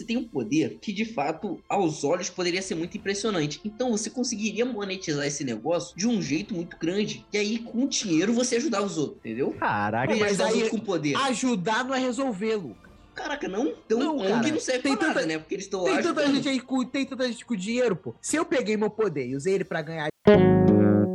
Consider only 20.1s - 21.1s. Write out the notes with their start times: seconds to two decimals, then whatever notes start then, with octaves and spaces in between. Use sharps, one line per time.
20.27 G#3
20.34 G#1 F#3
20.68 G#2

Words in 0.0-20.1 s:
tem um poder que de fato, aos olhos, poderia ser muito impressionante. Então você conseguiria monetizar esse negócio de um jeito muito grande. E aí, com o dinheiro, você ajudar os outros, entendeu? Caraca, mas aí- com poder. Ajudar não é resolver, Luca. Caraca, não? Então Não, ONG cara. não serve Tem pra nada, tanta- né? Porque eles estão Tem tanta gente aí com, tem tanta gente com dinheiro, pô. Se eu peguei meu poder e usei ele pra ganhar